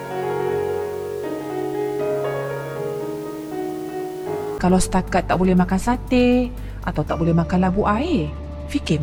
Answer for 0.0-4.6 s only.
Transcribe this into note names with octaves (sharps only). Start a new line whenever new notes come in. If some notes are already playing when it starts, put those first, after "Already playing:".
Already playing: F#1 F#2 C#3 A#4 C#5
F#4
G#4
A#4
F#4
F#1 F#2 C#3 G#4
A#4
G#4
F#4
C#2 C#3 D#4
G#4
F#4
G#4
C#2 C#3 D#5
C#5
A#4
D#2 D#3 G#4
D#4
D#4
D#2 D#3 F#4
F#4
G#1 G#2 D#3 G#4